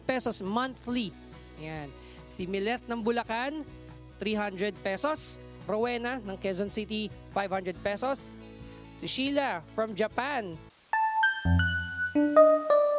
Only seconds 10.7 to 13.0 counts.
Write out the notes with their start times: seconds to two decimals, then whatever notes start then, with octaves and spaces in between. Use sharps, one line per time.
10.93 A5
11.23 G6
11.45 F2
11.59 F#6
12.15 D4
12.36 D#5
12.70 D5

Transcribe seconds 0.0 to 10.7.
pesos monthly. Yan. Si Milet ng Bulacan, 300 pesos. Rowena ng Quezon City, 500 pesos. Si Sheila from Japan,